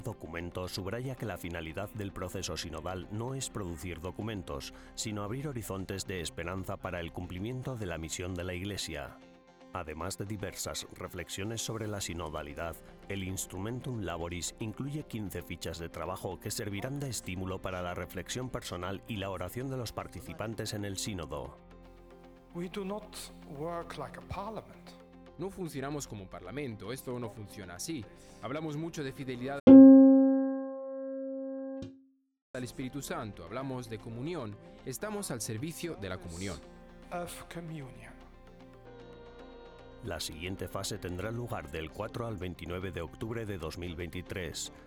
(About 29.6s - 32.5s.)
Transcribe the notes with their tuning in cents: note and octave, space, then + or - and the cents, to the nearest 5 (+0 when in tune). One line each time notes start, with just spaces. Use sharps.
C4 +40